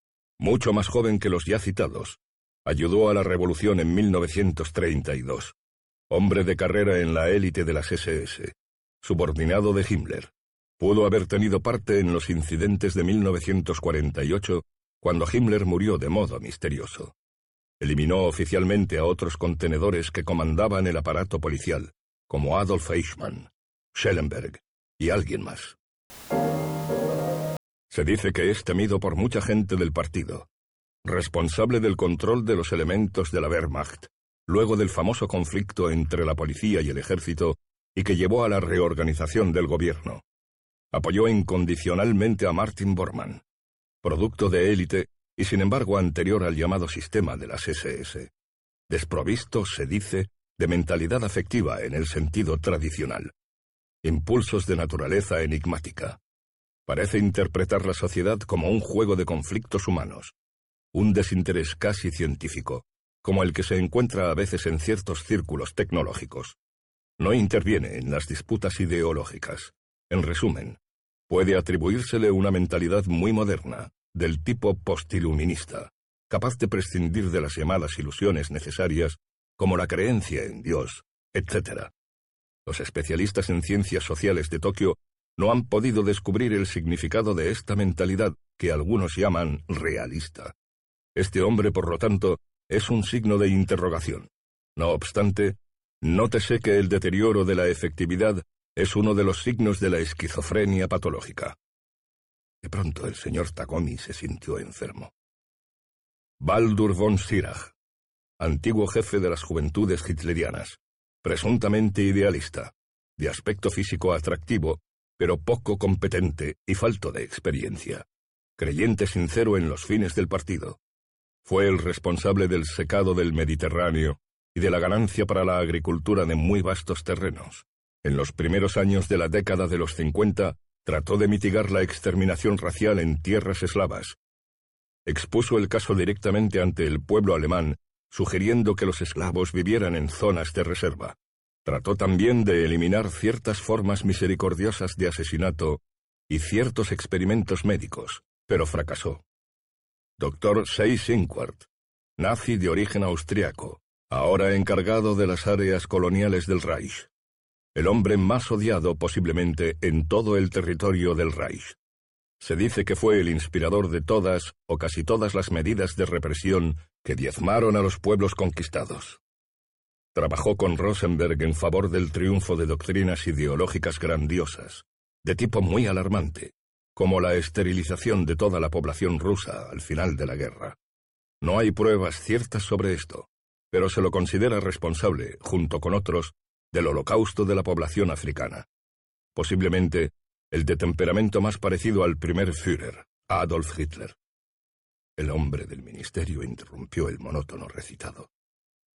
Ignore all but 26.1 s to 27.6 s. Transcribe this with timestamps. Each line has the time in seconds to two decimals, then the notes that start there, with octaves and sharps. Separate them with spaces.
26.30 F2 D#3 G3 A#3 C#5 F5
26.89 F2 D#3 G3 A#3 A#4 C#5
27.08 C5 D#5
27.18 F5
27.28 C5 D#5